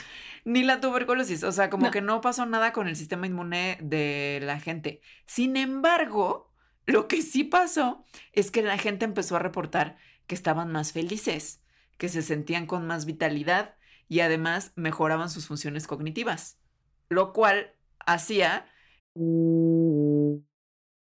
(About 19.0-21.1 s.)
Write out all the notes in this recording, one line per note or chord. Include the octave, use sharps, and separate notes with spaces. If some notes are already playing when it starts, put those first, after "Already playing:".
E3
D3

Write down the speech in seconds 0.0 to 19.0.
Ni la tuberculosis, o sea, como que no pasó nada con el sistema inmune de la gente. Sin embargo, lo que sí pasó es que la gente empezó a reportar que estaban más felices, que se sentían con más vitalidad y además mejoraban sus funciones cognitivas, lo cual hacía,